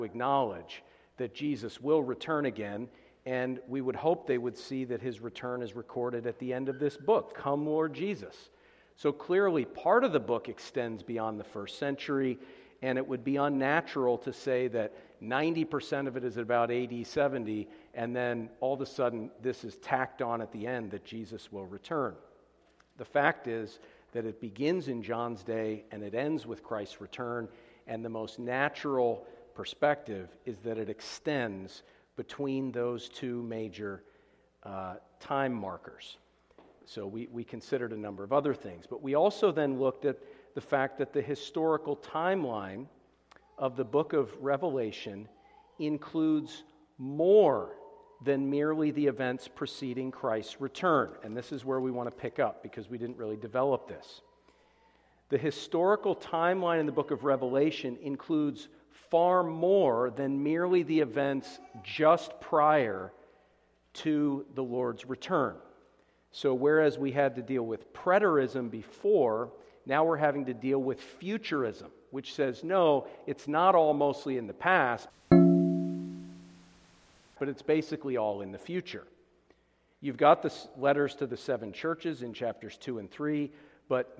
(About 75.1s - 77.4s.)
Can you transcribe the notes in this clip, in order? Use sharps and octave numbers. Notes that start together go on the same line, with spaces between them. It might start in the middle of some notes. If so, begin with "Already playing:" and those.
F3 C#4 F4 E5